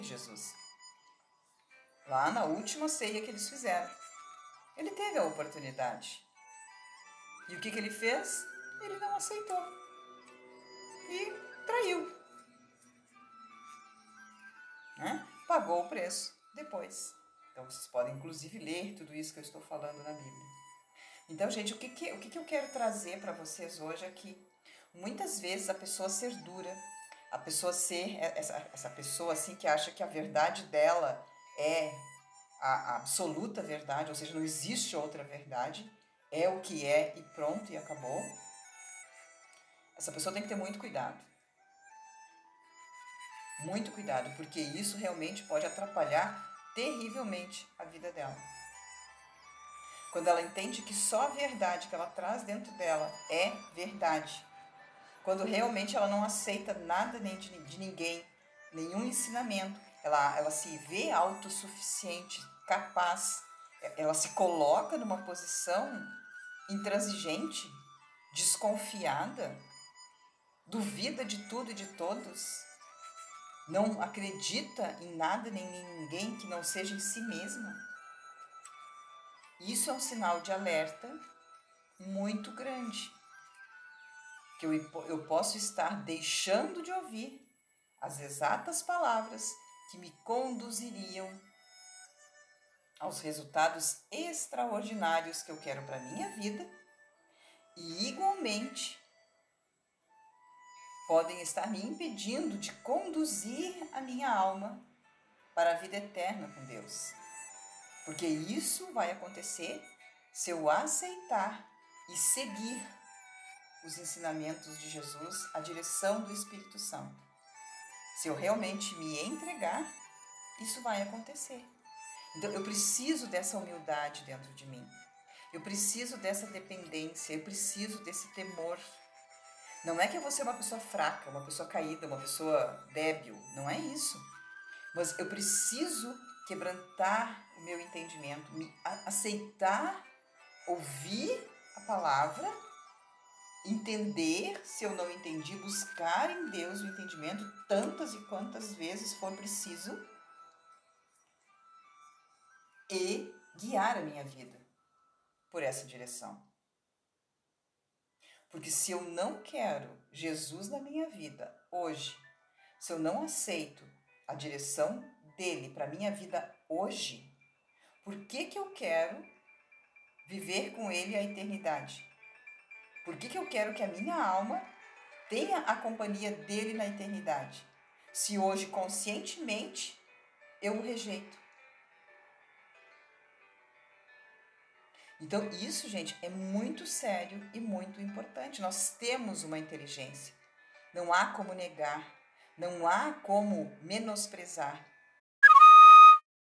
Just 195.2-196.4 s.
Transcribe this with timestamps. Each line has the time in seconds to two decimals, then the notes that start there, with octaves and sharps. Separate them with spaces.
195.43 G#6
195.49 D#6
195.54 C#6
195.60 D#6